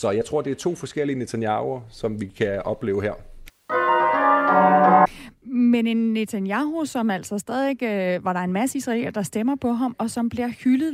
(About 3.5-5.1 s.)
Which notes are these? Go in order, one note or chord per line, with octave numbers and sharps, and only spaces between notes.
F4 B4 D#5
A#5
G4 C5
C#4 G#4 D5
D3 F#3 G3
F3 B3 F4 G#4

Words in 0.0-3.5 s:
Så jeg tror, det er to forskellige Netanyahu'er, som vi kan opleve her.